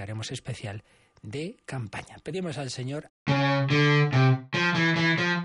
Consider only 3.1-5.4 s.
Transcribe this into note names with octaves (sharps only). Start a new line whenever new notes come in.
C#3
D3
C3
F3
E3
E3
F3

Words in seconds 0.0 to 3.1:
haremos especial de campaña. Pedimos al Señor,